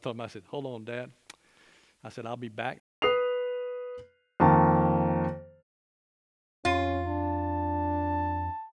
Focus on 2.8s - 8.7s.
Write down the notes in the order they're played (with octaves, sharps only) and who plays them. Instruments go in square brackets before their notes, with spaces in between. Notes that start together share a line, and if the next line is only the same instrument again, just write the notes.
[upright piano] B4 D#6 C7 F7
F2 D#3 A#3 A5
[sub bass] F2 [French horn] C#4 [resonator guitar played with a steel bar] F4
[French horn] D4 [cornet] A5